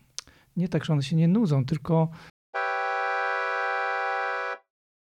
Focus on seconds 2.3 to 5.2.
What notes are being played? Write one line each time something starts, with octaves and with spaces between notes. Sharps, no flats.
G4 B4 C#5 E5 G5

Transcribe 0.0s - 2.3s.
nie tak, że one się nie nudzą, tylko